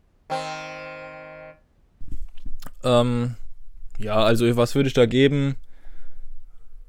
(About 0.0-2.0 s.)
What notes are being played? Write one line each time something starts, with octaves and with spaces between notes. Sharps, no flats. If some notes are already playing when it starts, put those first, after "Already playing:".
D#3 C4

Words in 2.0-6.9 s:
Ähm, ja, also was würde ich da geben?